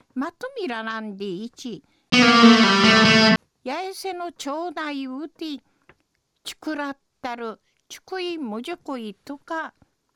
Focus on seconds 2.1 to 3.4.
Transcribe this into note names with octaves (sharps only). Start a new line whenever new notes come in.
B3
A#3
A3
G3
A3
A3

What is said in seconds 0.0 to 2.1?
まとみらなんでいち